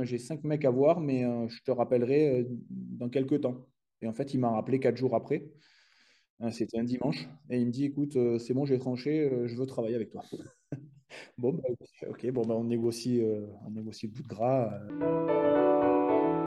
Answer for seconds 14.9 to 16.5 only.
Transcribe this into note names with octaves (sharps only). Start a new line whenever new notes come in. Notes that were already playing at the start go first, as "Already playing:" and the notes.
Already playing: E3 D4
E3 B4 E5
A4 D5
D4 D5
F#4 B4
D4 F#4 B4
E4 A4
E3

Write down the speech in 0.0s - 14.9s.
j'ai cinq mecs à voir, mais euh, je te rappellerai euh, dans quelques temps. Et en fait, il m'a rappelé quatre jours après. C'était un dimanche. Et il me dit, écoute, c'est bon, j'ai tranché, je veux travailler avec toi. bon, bah, ok, bon, bah, on, négocie, on négocie le bout de gras.